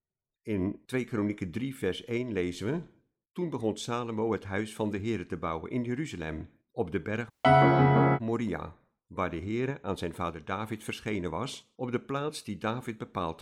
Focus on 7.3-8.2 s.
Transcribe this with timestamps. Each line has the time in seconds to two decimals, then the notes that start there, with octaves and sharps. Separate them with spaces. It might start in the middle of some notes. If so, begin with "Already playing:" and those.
7.45 C#3 E5 F#5
7.61 F3 A#3 C#4
7.79 C#3
7.95 F3 A#3 C#4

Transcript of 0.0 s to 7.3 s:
In 2 Kronieken 3 vers 1 lezen we, Toen begon Salomo het huis van de Heere te bouwen in Jeruzalem, op de berg